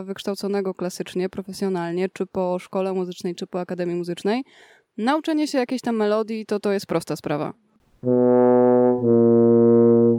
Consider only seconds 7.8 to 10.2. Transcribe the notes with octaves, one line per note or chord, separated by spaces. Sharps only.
B2
A#2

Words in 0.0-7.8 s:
wykształconego klasycznie, profesjonalnie, czy po szkole muzycznej, czy po akademii muzycznej, nauczenie się jakiejś tam melodii to to jest prosta sprawa.